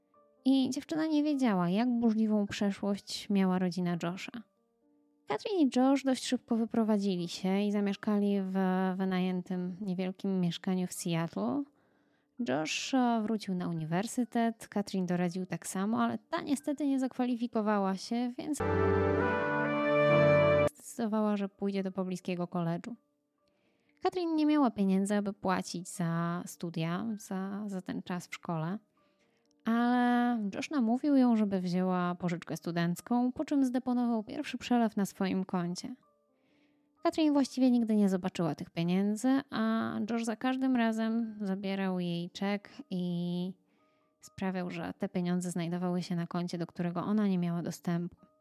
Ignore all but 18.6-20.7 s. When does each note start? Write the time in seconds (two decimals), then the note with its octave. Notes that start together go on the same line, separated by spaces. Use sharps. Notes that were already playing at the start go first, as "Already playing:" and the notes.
Already playing: F#2 E3 G3 D4 G4 A4
19.15 A4
19.20 D3 A3 D4 B4
19.65 D5
20.07 F#2 D3 A3 E4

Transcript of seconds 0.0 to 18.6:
I dziewczyna nie wiedziała, jak burzliwą przeszłość miała rodzina Josha. Katrin i Josh dość szybko wyprowadzili się i zamieszkali w wynajętym niewielkim mieszkaniu w Seattle, Josh wrócił na uniwersytet, Katrin doradził tak samo, ale ta niestety nie zakwalifikowała się, więc